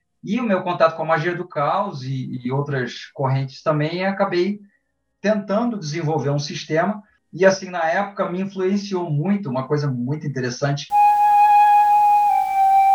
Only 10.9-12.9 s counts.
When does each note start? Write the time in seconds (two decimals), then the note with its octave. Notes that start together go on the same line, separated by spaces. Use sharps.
10.91 G#5
12.29 G5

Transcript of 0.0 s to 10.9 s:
E o meu contato com a magia do caos e, e outras correntes também, acabei tentando desenvolver um sistema e assim, na época me influenciou muito, uma coisa muito interessante